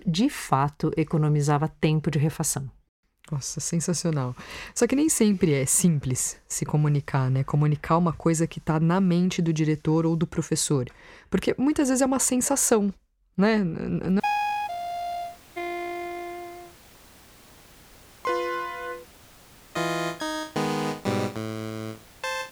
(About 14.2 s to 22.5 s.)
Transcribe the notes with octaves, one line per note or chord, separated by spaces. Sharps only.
G#5
F5
F4
F4 B4 C6
E3 F4 D#5
D#4 G#6
D#3 G#3 B3
G#2 B2 G3
A2
C5 A5